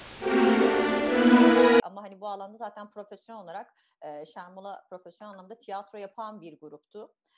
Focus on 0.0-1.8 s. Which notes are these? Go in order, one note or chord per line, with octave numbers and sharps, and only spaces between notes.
A3 A#3 C4 F#4 G4 A#4
D4
A#3 B3 E4 B4
A#4 G#5 B5 A#6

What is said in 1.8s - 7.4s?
Ama hani bu alanda zaten profesyonel olarak e, Şermola profesyonel anlamda tiyatro yapan bir gruptu.